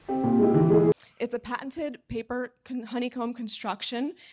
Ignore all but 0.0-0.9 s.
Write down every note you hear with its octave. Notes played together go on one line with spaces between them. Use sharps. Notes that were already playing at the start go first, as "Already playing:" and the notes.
C4 G4
A#2
G#3 E4 G4
E3
G#3 E4 G#4